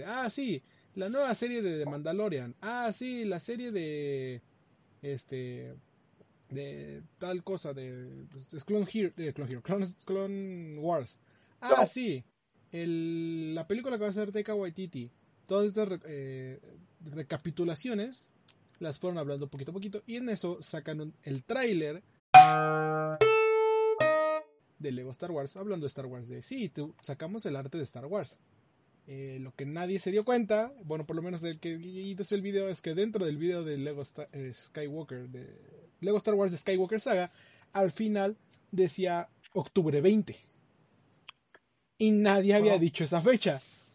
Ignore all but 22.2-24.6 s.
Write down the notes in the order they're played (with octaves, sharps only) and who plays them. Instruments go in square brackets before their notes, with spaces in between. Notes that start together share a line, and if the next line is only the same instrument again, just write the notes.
[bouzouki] D#3 [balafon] F#5
[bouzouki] A4
D#4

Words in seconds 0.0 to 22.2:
De, ah, sí, la nueva serie de The Mandalorian. Ah, sí, la serie de... Este de tal cosa de, pues, es Clone, Hero, de Clone, Hero, Clone, Clone Wars. Ah, No. sí, el- la película que va a hacer Taika Waititi. Todas estas eh, recapitulaciones las fueron hablando poquito a poquito y en eso sacan un- el tráiler